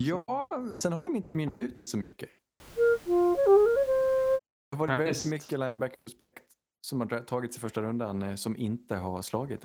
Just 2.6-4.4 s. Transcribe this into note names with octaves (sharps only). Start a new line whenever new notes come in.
A#4
F4
C#5
G4
G#4
A#4
C#5
C5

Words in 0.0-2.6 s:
Ja, sen har de inte mynnat ut så mycket.